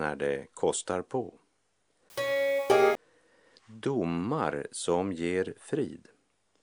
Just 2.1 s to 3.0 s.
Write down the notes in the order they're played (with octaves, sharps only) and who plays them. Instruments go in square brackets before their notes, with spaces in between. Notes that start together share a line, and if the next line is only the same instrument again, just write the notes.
[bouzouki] C#4
[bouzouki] A#3 D#4 G#4 [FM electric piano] G4